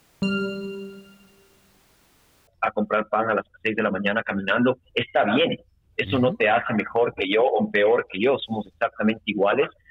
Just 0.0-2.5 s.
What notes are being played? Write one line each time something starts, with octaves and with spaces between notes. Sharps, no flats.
G3 F6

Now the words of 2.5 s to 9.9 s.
a, comprar pan a las 6 de la mañana caminando. Está bien, eso no te hace mejor que yo o peor que yo, somos exactamente iguales,